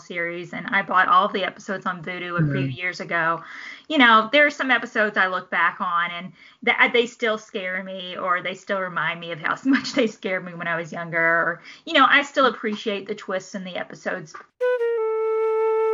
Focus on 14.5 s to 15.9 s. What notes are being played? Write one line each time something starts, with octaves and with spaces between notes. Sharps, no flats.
B4
A#4
A4